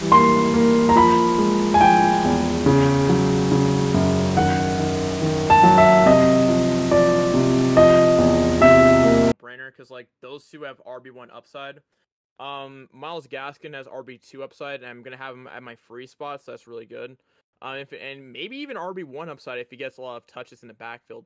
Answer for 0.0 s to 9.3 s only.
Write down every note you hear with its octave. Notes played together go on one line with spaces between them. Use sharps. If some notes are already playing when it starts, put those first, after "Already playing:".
Already playing: E3 G3
A#3 C6
A#3
A#5
F3 B5
G#3
G#5
F3 G5
E2
C#3
F#3
C#3
F#2
D#3 F#5
D#3
D#3
A5
F#3
E5
C3 D#5
F3
F3 D5
C3
F3 D#5
E2
C3 E5
A#3